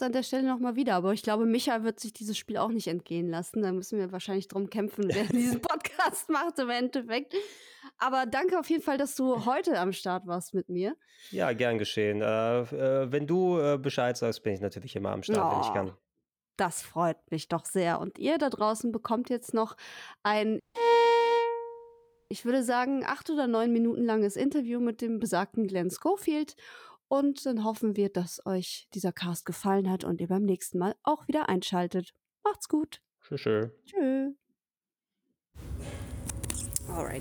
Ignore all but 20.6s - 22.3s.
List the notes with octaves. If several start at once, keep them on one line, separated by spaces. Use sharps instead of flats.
A#4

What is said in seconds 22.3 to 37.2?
ich würde sagen, acht oder neun Minuten langes Interview mit dem besagten Glenn Schofield. Und dann hoffen wir, dass euch dieser Cast gefallen hat und ihr beim nächsten Mal auch wieder einschaltet. Macht's gut. Tschüss. Tschö. Alright,